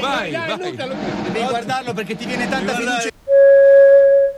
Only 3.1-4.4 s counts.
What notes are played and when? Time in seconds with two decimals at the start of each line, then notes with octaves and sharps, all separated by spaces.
3.29 C#5